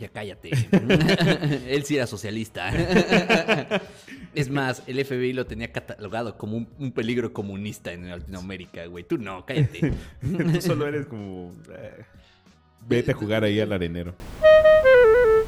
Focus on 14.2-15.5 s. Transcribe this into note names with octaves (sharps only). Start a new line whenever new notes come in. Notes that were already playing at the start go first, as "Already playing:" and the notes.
D#5
D#5
C5
B4
A4
B4
A4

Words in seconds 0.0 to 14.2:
Ya cállate. Él sí era socialista. es más, el FBI lo tenía catalogado como un, un peligro comunista en Latinoamérica, güey. Tú no, cállate. Tú solo eres como... eh, vete a jugar ahí al arenero.